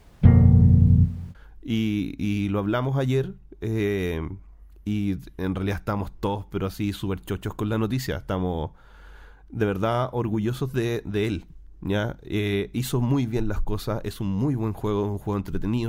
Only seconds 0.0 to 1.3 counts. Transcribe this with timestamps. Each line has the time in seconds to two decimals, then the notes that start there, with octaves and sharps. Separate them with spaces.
0.23 G1 F2 B2 A#3